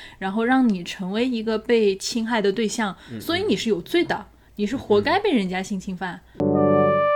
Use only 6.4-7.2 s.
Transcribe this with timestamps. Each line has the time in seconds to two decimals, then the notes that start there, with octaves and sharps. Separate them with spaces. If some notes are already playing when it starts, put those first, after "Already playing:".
Already playing: G2 D3 F#3
6.55 D5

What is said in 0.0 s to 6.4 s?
然后让你成为一个被侵害的对象，所以你是有罪的。你是活该被人家性侵犯，